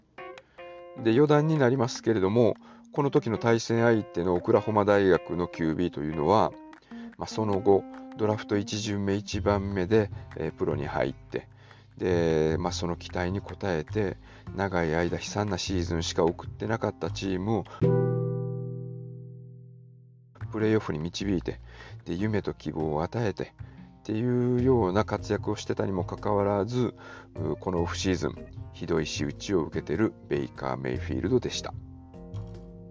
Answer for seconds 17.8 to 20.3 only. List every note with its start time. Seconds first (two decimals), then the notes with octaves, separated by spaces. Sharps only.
17.82 B2 E3 G4 B4